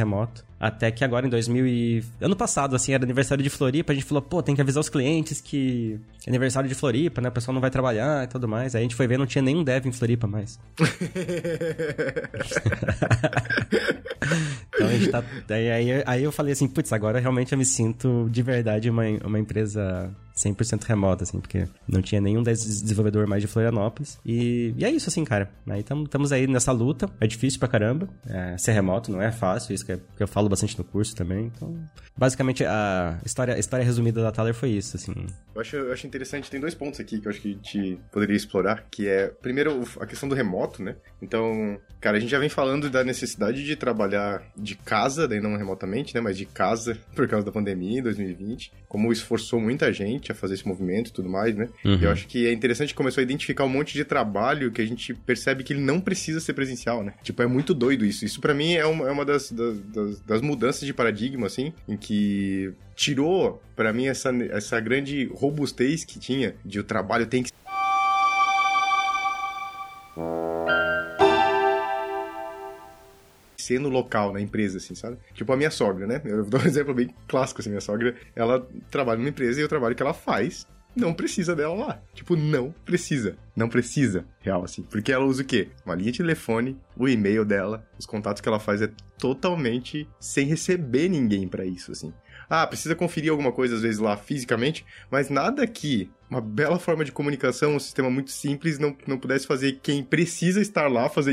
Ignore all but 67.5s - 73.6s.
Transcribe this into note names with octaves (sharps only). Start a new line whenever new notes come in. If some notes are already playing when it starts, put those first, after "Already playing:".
G5 D6
E2
D#5 F6 G6
E4 G4 A5